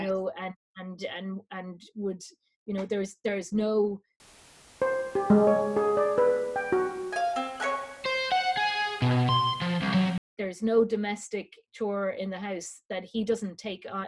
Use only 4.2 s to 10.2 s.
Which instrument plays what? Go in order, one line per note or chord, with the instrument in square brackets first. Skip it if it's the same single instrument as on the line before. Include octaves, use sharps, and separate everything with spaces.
[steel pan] C5
G4
G#3
C#5
G#4
D5
B4
G5
F#4
[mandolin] F5 G#5
C4
C#5 E5 G#5 F#6
[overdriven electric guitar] C5
F#5
G#4
B2
C6
F3
C2
F#3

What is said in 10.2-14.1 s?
there's no domestic chore in the house that he doesn't take on.